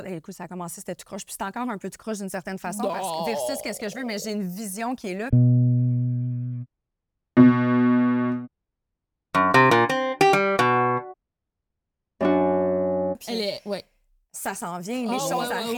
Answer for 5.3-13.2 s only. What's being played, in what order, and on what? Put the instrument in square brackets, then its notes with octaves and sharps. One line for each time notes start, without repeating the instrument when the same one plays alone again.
[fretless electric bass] B2
[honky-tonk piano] B2
[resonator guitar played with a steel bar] F#2
C3
A#2
C4
G4
G3
B2
[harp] F#2 D4 F#4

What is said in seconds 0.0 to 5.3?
Eh, écoute, ça a commencé, c'était tout croche. Puis, c'est encore un peu tout croche d'une certaine façon. Parce que Non. versus qu'est-ce que je veux, mais j'ai une vision qui est là.